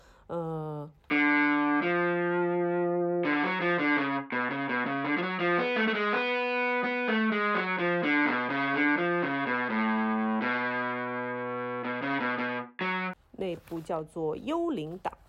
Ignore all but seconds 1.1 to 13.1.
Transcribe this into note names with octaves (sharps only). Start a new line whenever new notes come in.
D3
F3
D3
F#3
F3
D3
C#3
B2
C#3
B2
C#3
D3
F3
F#3
F3
B3
A3
A3
G#3
B3
B3
A3
G#3
F#3
F3
D3
B2
C#3
D3
F3
C#3
B2
A2
B2
B2
C#3
B2
B2
F#3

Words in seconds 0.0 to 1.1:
呃，